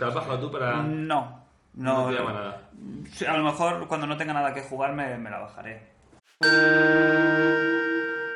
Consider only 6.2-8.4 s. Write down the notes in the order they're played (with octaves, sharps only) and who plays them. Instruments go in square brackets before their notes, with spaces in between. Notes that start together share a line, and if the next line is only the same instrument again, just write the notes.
[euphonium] D#3 [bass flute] E4 [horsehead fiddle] A#4 [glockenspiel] G6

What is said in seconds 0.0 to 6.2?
¿Te has bajado tú para.? No, no. No te llama nada. A lo mejor cuando no tenga nada que jugar me, me la bajaré.